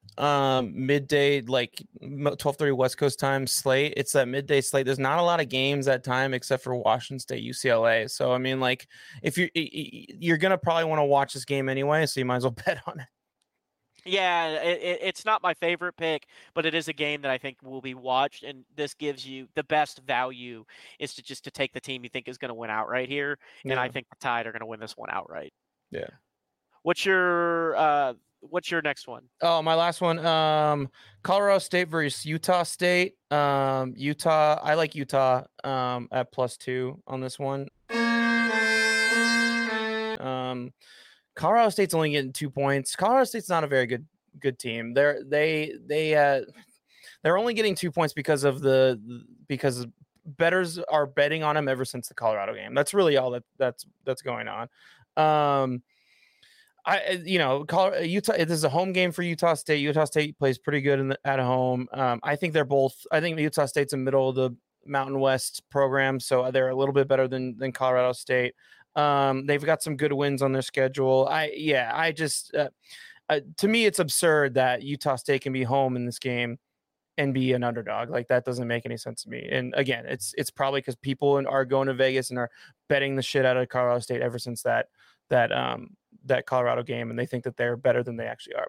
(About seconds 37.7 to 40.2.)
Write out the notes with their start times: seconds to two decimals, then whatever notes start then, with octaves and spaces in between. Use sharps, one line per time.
37.90 A#3 C#5
38.20 C5
38.49 A3 C5
39.09 A#3
39.67 A3 A4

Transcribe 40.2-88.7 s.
Um, Colorado State's only getting two points. Colorado State's not a very good good team. They're they they uh they're only getting two points because of the because betters are betting on them ever since the Colorado game. That's really all that that's that's going on. Um, I you know Colorado, Utah. This is a home game for Utah State. Utah State plays pretty good the, at home. Um, I think they're both. I think Utah State's a middle of the Mountain West program, so they're a little bit better than than Colorado State. Um, they've got some good wins on their schedule. I yeah, I just uh, uh, to me it's absurd that Utah State can be home in this game and be an underdog. Like that doesn't make any sense to me. And again, it's it's probably because people are going to Vegas and are betting the shit out of Colorado State ever since that that um that Colorado game, and they think that they're better than they actually are,